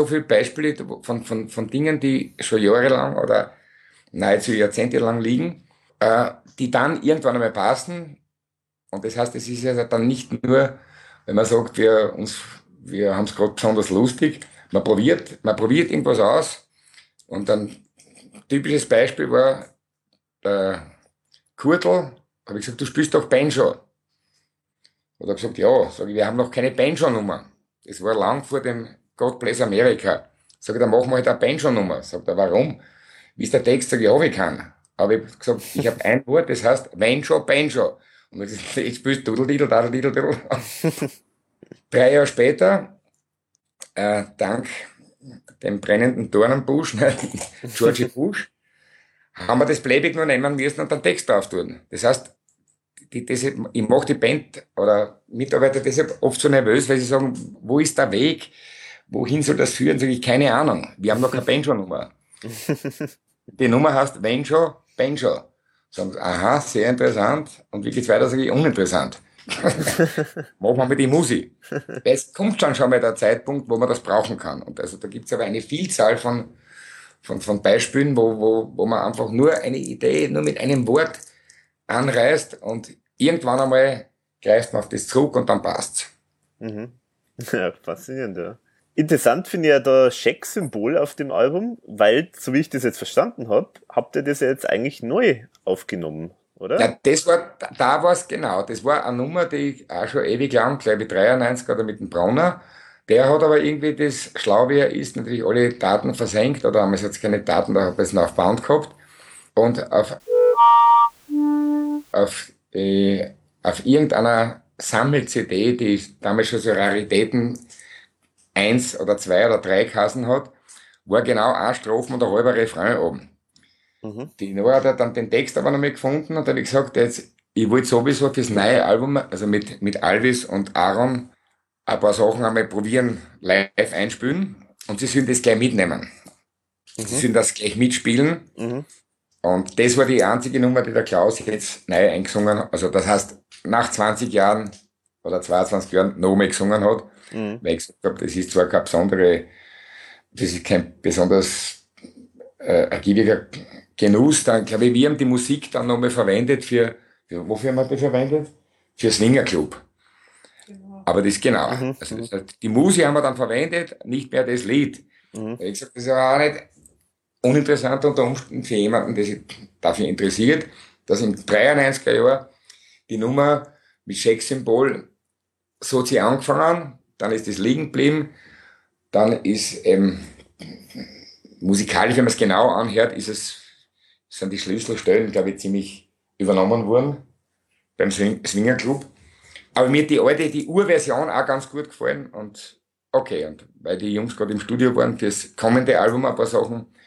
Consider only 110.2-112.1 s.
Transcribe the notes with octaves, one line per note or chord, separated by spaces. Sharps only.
A4 B4
A#5 D6
D4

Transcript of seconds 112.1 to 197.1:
auf, äh, auf irgendeiner Sammel-CD, die damals schon so Raritäten eins oder zwei oder drei Kassen hat, war genau ein Strophen und ein halber Refrain oben. Mhm. Die Noah hat dann den Text aber noch mal gefunden und dann habe ich gesagt, jetzt, ich wollte sowieso fürs neue Album, also mit, mit Alvis und Aaron, ein paar Sachen einmal probieren, live einspielen und sie sollen das gleich mitnehmen. Mhm. Sie sollen das gleich mitspielen. Mhm. Und das war die einzige Nummer, die der Klaus jetzt neu eingesungen hat. Also das heißt, nach 20 Jahren oder 22 Jahren nochmal gesungen hat. Mhm. Weil ich gesagt habe, das ist zwar kein besondere, das ist kein besonders äh, ergiebiger Genuss. Dann glaube ich, wir haben die Musik dann nochmal verwendet für, für, wofür haben wir die verwendet? Für Swingerclub. Genau. Aber das genau. Mhm. Also das heißt, die Musik haben wir dann verwendet, nicht mehr das Lied. Mhm. Ich gesagt, das ist aber auch nicht uninteressant unter Umständen für jemanden, der sich dafür interessiert, dass im 93er Jahr die Nummer mit Schecksymbol so hat sie angefangen, dann ist es liegen geblieben, dann ist ähm, musikalisch, wenn man es genau anhört, ist es, sind die Schlüsselstellen, glaube ich, ziemlich übernommen worden beim Swing Swinger Club. Aber mir hat die alte, die Urversion auch ganz gut gefallen und okay, und weil die Jungs gerade im Studio waren fürs kommende Album ein paar Sachen